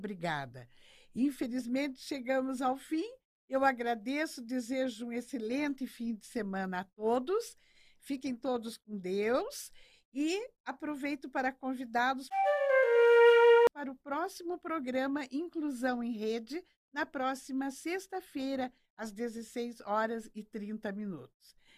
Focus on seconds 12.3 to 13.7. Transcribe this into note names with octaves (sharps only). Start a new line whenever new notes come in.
G5
D5
C#5
C5
A#4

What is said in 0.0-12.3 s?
obrigada. Infelizmente, chegamos ao fim. Eu agradeço, desejo um excelente fim de semana a todos. Fiquem todos com Deus e aproveito para convidá-los